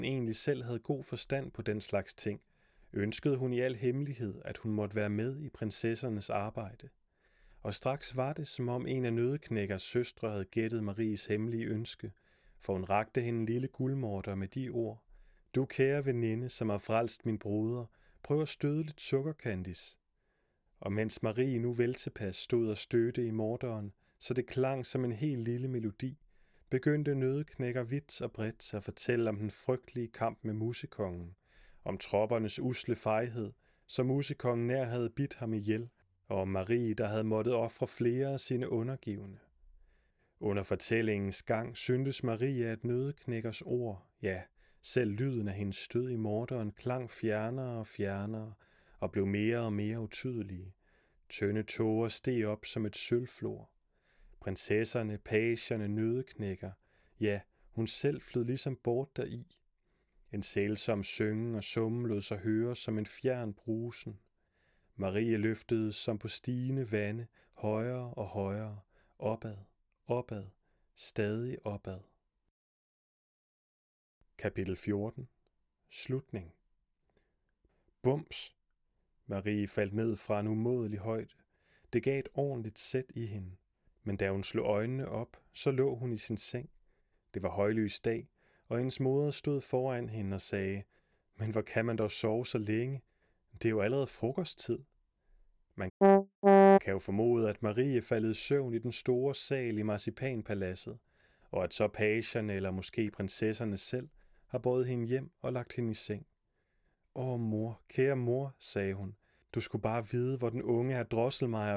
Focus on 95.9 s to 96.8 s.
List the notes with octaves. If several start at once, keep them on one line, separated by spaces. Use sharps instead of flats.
G3
G3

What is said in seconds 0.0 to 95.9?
egentlig selv havde god forstand på den slags ting, ønskede hun i al hemmelighed, at hun måtte være med i prinsessernes arbejde. Og straks var det, som om en af nødeknækkers søstre havde gættet Maries hemmelige ønske, for hun rakte hende en lille guldmorter med de ord, du kære veninde, som har frelst min broder, prøv at støde lidt sukkerkandis. Og mens Marie nu veltepas stod og stødte i morderen, så det klang som en helt lille melodi, begyndte nødeknækker vidt og bredt at fortælle om den frygtelige kamp med musekongen, om troppernes usle fejhed, så musekongen nær havde bidt ham ihjel, og om Marie, der havde måttet ofre flere af sine undergivende. Under fortællingens gang syntes Marie, at nødeknækkers ord, ja, selv lyden af hendes stød i morderen klang fjernere og fjernere og blev mere og mere utydelige. Tønde tåger steg op som et sølvflor. Prinsesserne, pagerne, nødeknækker, Ja, hun selv flød ligesom bort deri. En sælsom synge og summen lod sig høre som en fjern brusen. Marie løftede som på stigende vande, højere og højere, opad, opad, stadig opad. Kapitel 14 Slutning Bums! Marie faldt ned fra en umådelig højde. Det gav et ordentligt sæt i hende. Men da hun slog øjnene op, så lå hun i sin seng. Det var højlys dag, og hendes moder stod foran hende og sagde, men hvor kan man dog sove så længe? Det er jo allerede frokosttid. Man